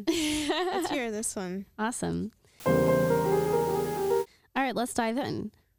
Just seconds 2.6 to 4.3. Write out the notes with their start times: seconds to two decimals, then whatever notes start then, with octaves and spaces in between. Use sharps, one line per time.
2.66 E1 E2 C#3 G3 A#3 C5
2.88 C5
3.10 A#4
3.25 G4
3.32 G#4
3.46 G#4
3.53 A#4
3.68 G4
3.75 G#4
3.85 G#4
3.96 G4
4.10 A#4